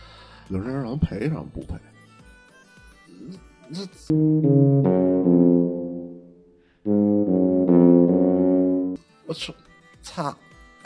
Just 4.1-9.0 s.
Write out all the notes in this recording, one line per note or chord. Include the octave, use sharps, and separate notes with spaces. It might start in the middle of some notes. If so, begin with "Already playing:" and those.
Already playing: D#3
C#3
F#2
F2
G#2
F#2
F2
F#2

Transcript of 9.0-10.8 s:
我操，擦，